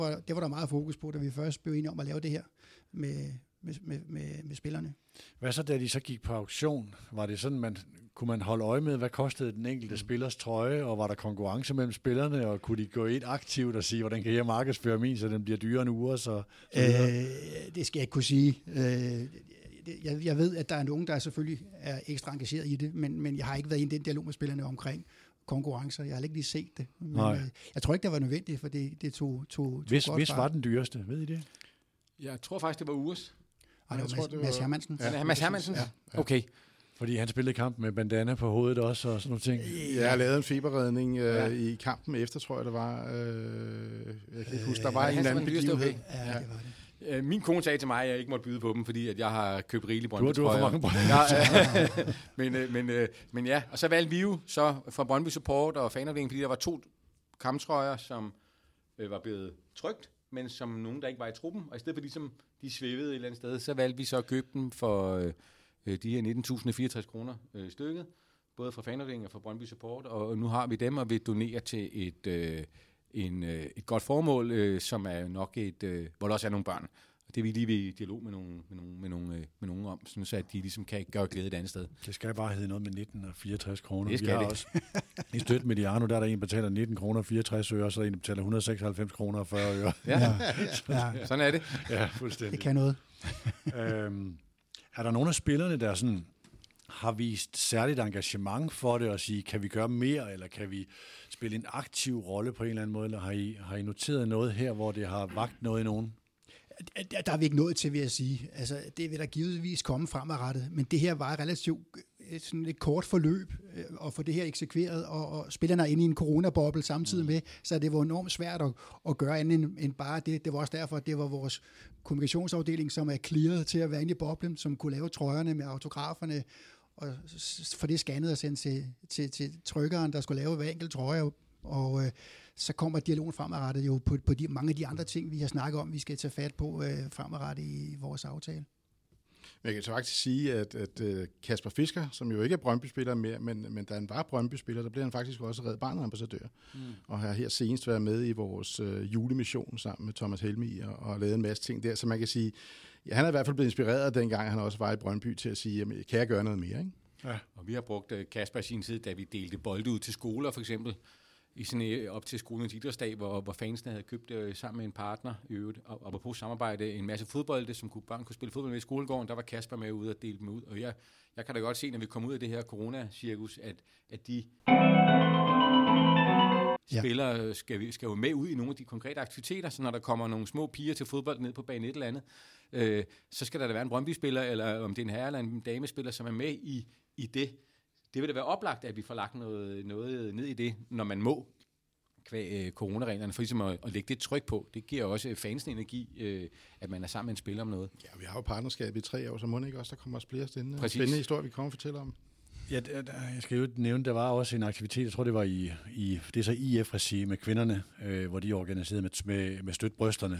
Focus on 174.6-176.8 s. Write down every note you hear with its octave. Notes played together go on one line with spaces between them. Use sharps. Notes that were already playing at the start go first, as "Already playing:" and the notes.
E3 G3 C4 F#5
E5
F#5
E3 A3 C4 F#5
C6
C6
D3 A3 C4 C6
B5
B5
E3 A3 C4 B5
C6
B5
A5
F#3 B3
B5
C5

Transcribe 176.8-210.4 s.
Ja. spillere skal, skal jo med ud i nogle af de konkrete aktiviteter, så når der kommer nogle små piger til fodbold ned på banen et eller andet, øh, så skal der da være en Brøndby-spiller, eller om det er en herre eller en damespiller, som er med i, i det. Det vil da være oplagt, at vi får lagt noget, noget ned i det, når man må kvæg øh, coronareglerne, for ligesom at, at lægge det tryk på. Det giver også fansene energi, øh, at man er sammen med en spiller om noget. Ja, vi har jo partnerskab i tre år, så må det ikke også, der kommer også flere spændende, Præcis. spændende historier, vi kommer og fortælle om. Ja, jeg skal jo nævne, der var også en aktivitet, jeg tror det var i, i det er så IF-regi med kvinderne, øh, hvor de organiserede med, med, med støt brysterne,